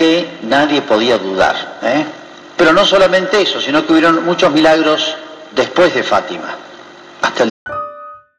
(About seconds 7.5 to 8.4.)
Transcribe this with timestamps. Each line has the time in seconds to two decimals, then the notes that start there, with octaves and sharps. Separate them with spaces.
7.66 F#6
7.69 D5
7.72 D#6